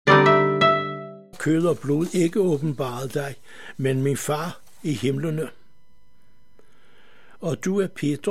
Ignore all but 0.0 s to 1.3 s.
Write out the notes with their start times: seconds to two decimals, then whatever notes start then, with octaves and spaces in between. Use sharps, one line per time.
0.07 D3 G3 C4 D#4 D5
0.26 E5
0.61 E5